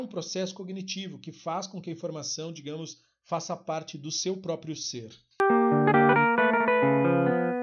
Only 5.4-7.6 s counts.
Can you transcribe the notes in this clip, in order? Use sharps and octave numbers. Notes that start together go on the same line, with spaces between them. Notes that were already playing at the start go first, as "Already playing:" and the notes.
Already playing: G4
A#3
D3
G#4
A#3 G4
B4
A#3 A#4
A3 B4
A#4
A3
B4
C#3
F3
B3